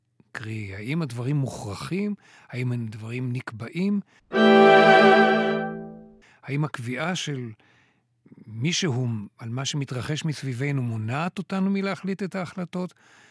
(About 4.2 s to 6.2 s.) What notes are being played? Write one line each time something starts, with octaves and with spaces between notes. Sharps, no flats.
E3 A3 G4 D5 E5 G5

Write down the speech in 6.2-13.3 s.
האם הקביעה של מישהו על מה שמתרחש מסביבנו מונעת אותנו מלהחליט את ההחלטות?